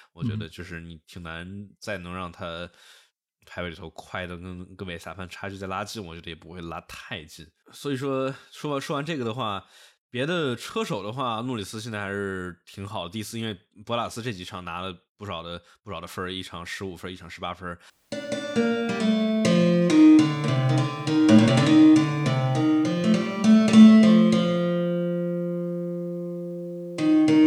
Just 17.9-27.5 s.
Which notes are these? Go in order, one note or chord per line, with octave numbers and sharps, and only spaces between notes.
D4
D4
A#3
G3
A3
F3
D#3
D3
A#2
C3
D#3
D3
D#3
A2
A#2
C3
D3
D#3
D3
C3
D#3
F3
A3
G3
A3
G3
A3
F3
F3
D#3
D#3